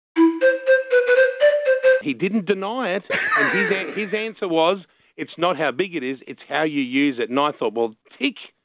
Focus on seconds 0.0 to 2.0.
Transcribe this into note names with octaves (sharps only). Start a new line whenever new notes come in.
E4
C5
C5
B4
B4
C5
D5
C5
C5